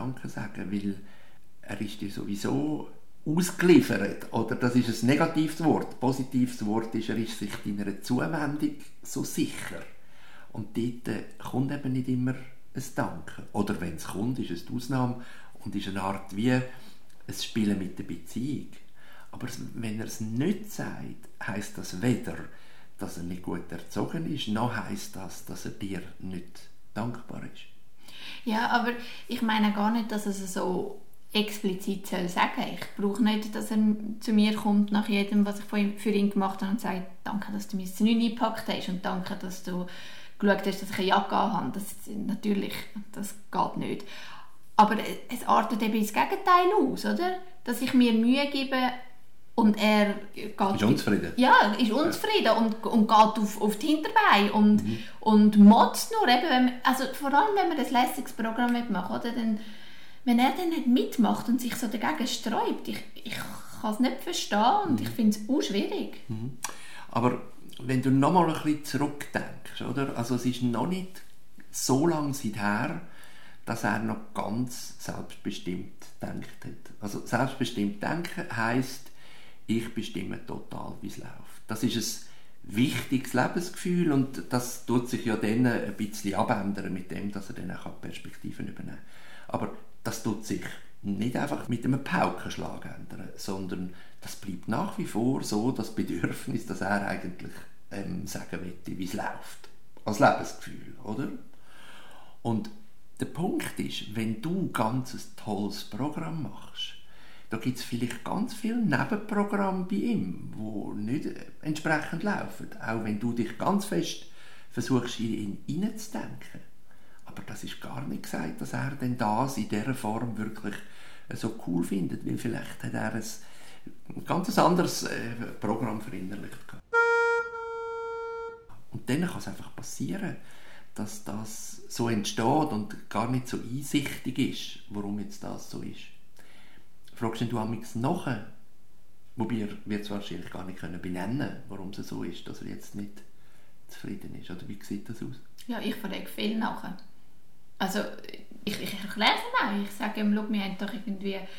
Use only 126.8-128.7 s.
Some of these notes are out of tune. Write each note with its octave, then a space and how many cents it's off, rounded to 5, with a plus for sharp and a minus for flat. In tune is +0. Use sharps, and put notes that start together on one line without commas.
A#4 +0
A#4 -30